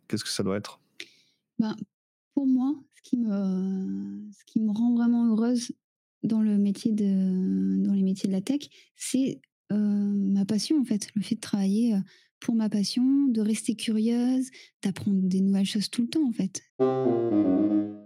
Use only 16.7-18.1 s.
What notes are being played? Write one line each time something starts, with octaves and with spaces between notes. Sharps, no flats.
C3
A#2
G#2
F#2
G#2
G#2